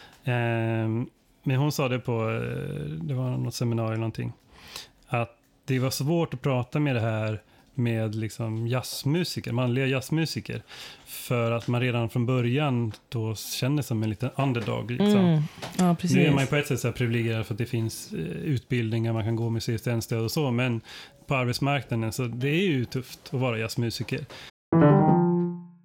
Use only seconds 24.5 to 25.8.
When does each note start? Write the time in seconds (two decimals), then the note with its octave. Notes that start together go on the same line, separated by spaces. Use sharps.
24.72 E3
24.81 D3
24.90 G3
24.99 D#3
25.08 F3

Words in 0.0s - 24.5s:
Eh, men hon sa det på, eh, det var något seminarium eller någonting, att det var svårt att prata med det här med liksom jazzmusiker, manliga jazzmusiker. För att man redan från början då känner sig som en liten underdog. Liksom. Mm. Ja. Nu är man ju på ett sätt så privilegierad för att det finns eh, utbildningar, man kan gå med CSN-stöd och så, men på arbetsmarknaden så det är ju tufft att vara jazzmusiker.